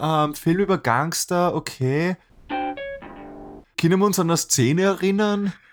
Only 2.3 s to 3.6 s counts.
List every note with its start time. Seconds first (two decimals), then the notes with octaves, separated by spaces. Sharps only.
2.50 D4 F#4 C5 G5
2.77 C#5
3.02 F2 G#2
3.16 D2 G2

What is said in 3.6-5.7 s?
Können wir uns an eine Szene erinnern